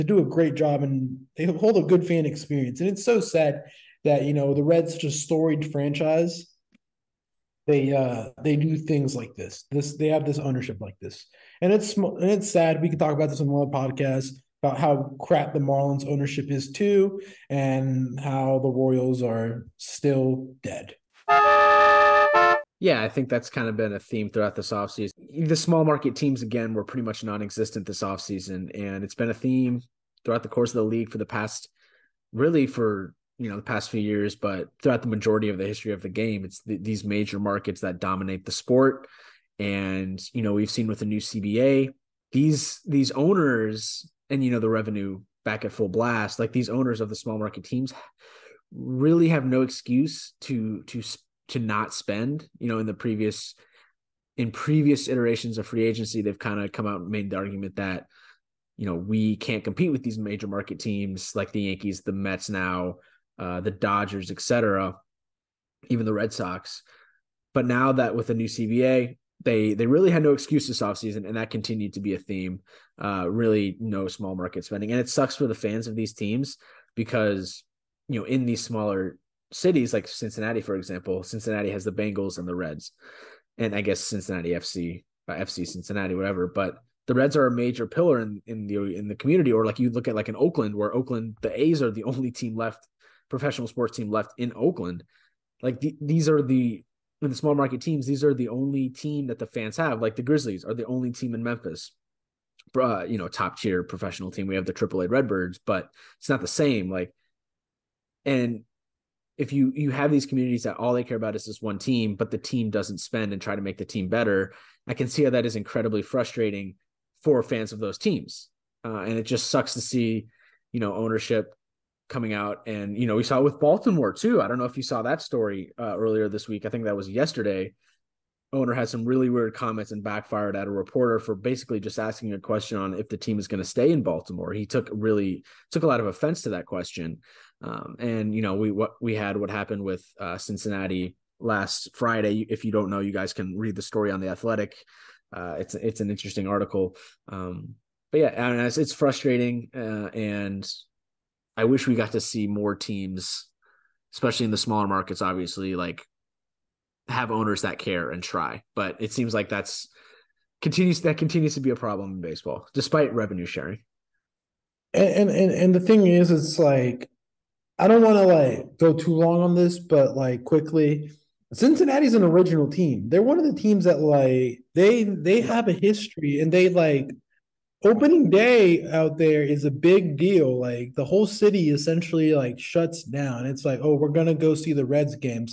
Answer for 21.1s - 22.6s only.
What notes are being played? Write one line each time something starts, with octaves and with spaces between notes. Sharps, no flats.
G#4 F5 A5
D5
F4 A4 A5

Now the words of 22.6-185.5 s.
Yeah, I think that's kind of been a theme throughout this offseason. The small market teams, again, were pretty much non existent this offseason. And it's been a theme throughout the course of the league for the past, really for, you know, the past few years, but throughout the majority of the history of the game. It's th- these major markets that dominate the sport. And, you know, we've seen with the new CBA, these, these owners and, you know, the revenue back at full blast, like these owners of the small market teams really have no excuse to, to, to not spend. You know, in the previous in previous iterations of free agency, they've kind of come out and made the argument that you know we can't compete with these major market teams like the Yankees, the Mets now, uh, the Dodgers, etc. Even the Red Sox. But now that with the new CBA, they they really had no excuse this offseason, and that continued to be a theme. Uh, really, no small market spending, and it sucks for the fans of these teams because you know in these smaller cities like Cincinnati, for example, Cincinnati has the Bengals and the Reds, and I guess Cincinnati FC, uh, FC Cincinnati, whatever. But the Reds are a major pillar in, in the in the community. Or like you look at like in Oakland, where Oakland the A's are the only team left, professional sports team left in Oakland. Like the, these are the in the small market teams, these are the only team that the fans have. Like the Grizzlies are the only team in Memphis. Uh, you know, top tier professional team. We have the AAA Redbirds, but it's not the same. Like, and if you you have these communities that all they care about is this one team, but the team doesn't spend and try to make the team better, I can see how that is incredibly frustrating for fans of those teams. Uh, and it just sucks to see, you know, ownership coming out, and you know, we saw it with Baltimore too. I don't know if you saw that story uh, earlier this week. I think that was yesterday. Owner had some really weird comments and backfired at a reporter for basically just asking a question on if the team is going to stay in Baltimore. He took really took a lot of offense to that question. Um, and you know, we what we had what happened with uh, Cincinnati last Friday. If you don't know, you guys can read the story on the Athletic. Uh, it's it's an interesting article. Um, but yeah, and it's, it's frustrating, uh, and I wish we got to see more teams, especially in the smaller markets. Obviously, like have owners that care and try. But it seems like that's continues that continues to be a problem in baseball, despite revenue sharing. And and and the thing is, it's like I don't want to like go too long on this, but like quickly, Cincinnati's an original team. They're one of the teams that like they they have a history and they like opening day out there is a big deal. Like the whole city essentially like shuts down. It's like, oh, we're gonna go see the Reds games.